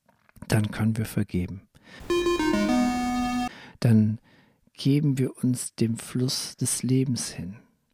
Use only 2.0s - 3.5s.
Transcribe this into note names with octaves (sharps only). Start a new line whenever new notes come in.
F4
F4
D#4
G#3
B3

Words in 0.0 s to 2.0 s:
dann können wir vergeben.